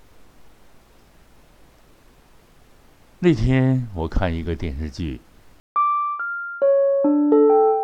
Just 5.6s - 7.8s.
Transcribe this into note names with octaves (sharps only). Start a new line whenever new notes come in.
D6
F6
C#5
D4
A4
G5